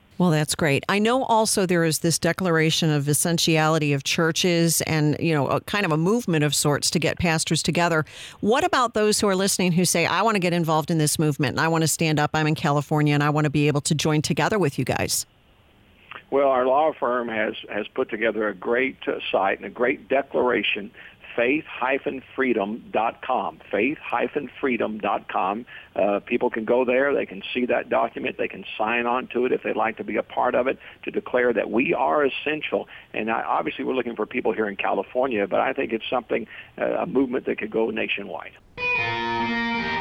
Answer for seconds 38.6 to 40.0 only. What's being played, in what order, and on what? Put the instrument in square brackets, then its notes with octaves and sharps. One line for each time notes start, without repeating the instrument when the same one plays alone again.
[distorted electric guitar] B4
F4 A#4
A#3
G4 A#4